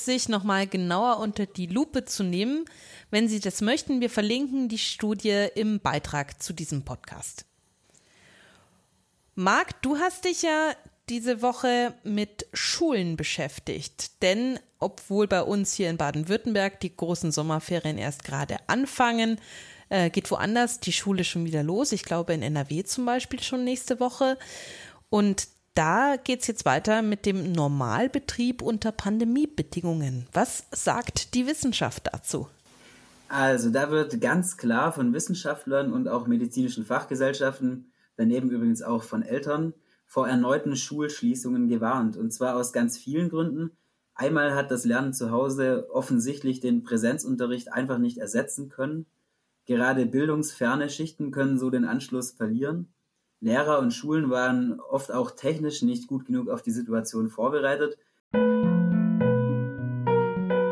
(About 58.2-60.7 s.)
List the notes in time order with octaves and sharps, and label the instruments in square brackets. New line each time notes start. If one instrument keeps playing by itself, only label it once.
[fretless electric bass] A3 [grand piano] B4
[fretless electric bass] F3
A3
[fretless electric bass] B2 [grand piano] B4
[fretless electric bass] C#4
B2
[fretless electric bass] F#3 [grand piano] A#4
[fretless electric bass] F#3
[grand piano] B4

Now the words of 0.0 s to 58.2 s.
sich nochmal genauer unter die Lupe zu nehmen. Wenn Sie das möchten, wir verlinken die Studie im Beitrag zu diesem Podcast. Marc, du hast dich ja diese Woche mit Schulen beschäftigt, denn obwohl bei uns hier in Baden-Württemberg die großen Sommerferien erst gerade anfangen, äh, geht woanders die Schule schon wieder los. Ich glaube in NRW zum Beispiel schon nächste Woche. Und da geht's jetzt weiter mit dem Normalbetrieb unter Pandemiebedingungen. Was sagt die Wissenschaft dazu? Also da wird ganz klar von Wissenschaftlern und auch medizinischen Fachgesellschaften, daneben übrigens auch von Eltern, vor erneuten Schulschließungen gewarnt. Und zwar aus ganz vielen Gründen. Einmal hat das Lernen zu Hause offensichtlich den Präsenzunterricht einfach nicht ersetzen können. Gerade bildungsferne Schichten können so den Anschluss verlieren. Lehrer und Schulen waren oft auch technisch nicht gut genug auf die Situation vorbereitet